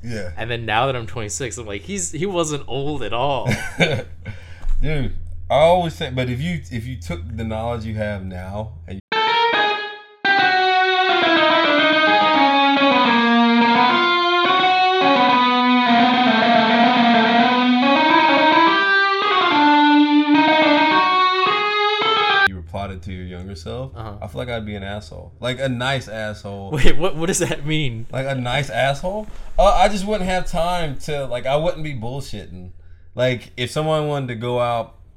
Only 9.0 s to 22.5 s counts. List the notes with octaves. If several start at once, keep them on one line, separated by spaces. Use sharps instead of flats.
A4
A#4
G#4
G4
F#4
F4
E4
D#4
E4
D4
D#4
D#4
G#4
D#4
C#4
C#4
B3
A#3
A#3
B3
F4
F#4
F#4
C#4
B3
B3
A#3
B3
B3
A3
A#3
A3
A#3
B3
A#3
A3
A#3
B3
C#4
D#4
E4
D#4
C#4
D#4
E4
G4
G#4
F#4
F4
D4
D#4
D#4
D4
D#4
F#4
G#4
A4
G#4
G4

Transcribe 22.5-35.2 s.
you applied it to your younger self, Uh-huh. I feel like I'd be an asshole, like a nice asshole, Wait, what what does that mean? like a nice asshole. Uh, I just wouldn't have time to like. I wouldn't be bullshitting. Like if someone wanted to go out,